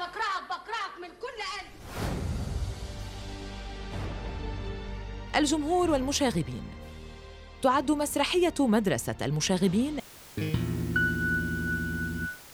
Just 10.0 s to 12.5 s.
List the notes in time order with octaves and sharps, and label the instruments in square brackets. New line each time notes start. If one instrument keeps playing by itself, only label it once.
[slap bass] G#2 D#3
A#1 E2 A#2
[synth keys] F#6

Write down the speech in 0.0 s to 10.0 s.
بكرهك بكرهك من كل قلبي. الجمهور والمشاغبين. تعد مسرحية مدرسة المشاغبين